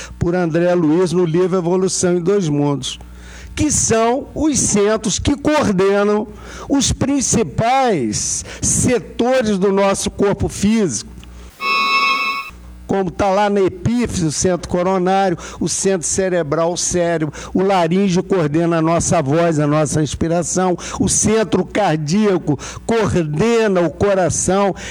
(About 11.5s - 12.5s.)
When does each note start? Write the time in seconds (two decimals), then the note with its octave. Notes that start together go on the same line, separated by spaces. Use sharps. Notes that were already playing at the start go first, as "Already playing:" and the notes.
11.62 C#6 D#6 E6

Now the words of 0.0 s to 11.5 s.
por André Luiz no livro Evolução em Dois Mundos que são os centros que coordenam os principais setores do nosso corpo físico